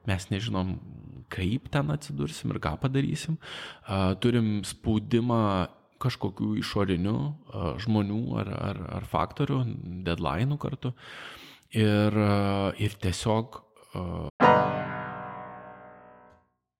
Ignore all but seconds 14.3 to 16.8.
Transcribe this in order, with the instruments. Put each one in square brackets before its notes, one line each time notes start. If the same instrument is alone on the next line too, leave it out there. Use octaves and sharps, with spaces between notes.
[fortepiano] B1 G2 D3 B4 D#5 A#5